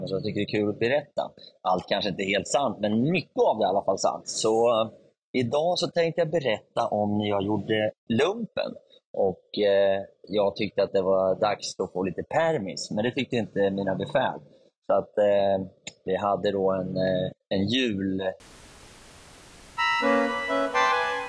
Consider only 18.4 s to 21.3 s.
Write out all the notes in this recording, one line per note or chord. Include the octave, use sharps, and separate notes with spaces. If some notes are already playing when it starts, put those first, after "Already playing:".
A#5 B5 E6
A#3 C#4 B4
B5
C#4 B4 E5
B4 G5 A5 C6 D6
B4 G#5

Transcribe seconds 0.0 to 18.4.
och som jag tycker är kul att berätta. Allt kanske inte är helt sant, men mycket av det är i alla fall sant. Så idag så tänkte jag berätta om när jag gjorde lumpen. Och eh, jag tyckte att det var dags att få lite permis, men det tyckte inte mina befäl. Så att eh, vi hade då en, eh, en, jul,